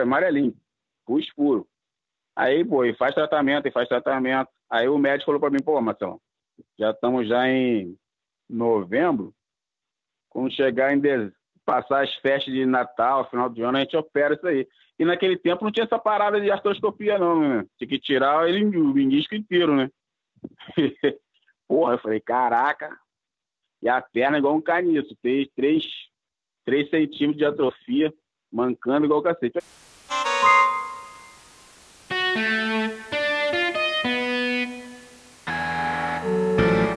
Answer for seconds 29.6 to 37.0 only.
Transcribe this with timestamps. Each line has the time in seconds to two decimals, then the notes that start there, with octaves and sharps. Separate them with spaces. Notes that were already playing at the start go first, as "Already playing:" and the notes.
30.10 C4 D4 C6
30.24 B3 A#4 C#5
30.42 C6 D#6 C7
32.12 F#4
32.36 A3
33.12 D4
33.53 F4
33.75 D#5
34.05 B3
35.48 E2 D3 G#5
36.24 F#3 A4
36.58 A1 F3 G#3 A3 D5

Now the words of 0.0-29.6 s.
Amarelinho. Pus puro. Aí, pô, e faz tratamento, e faz tratamento. Aí o médico falou pra mim, pô, Marcelo, já estamos já em novembro. Quando chegar em dez... passar as festas de Natal, final do ano, a gente opera isso aí. E naquele tempo não tinha essa parada de artroscopia, não, né? Tinha que tirar ele, o menisco inteiro, né? Porra, eu falei, caraca, e a perna igual um caniço, fez 3, 3 centímetros de atrofia, mancando igual o cacete.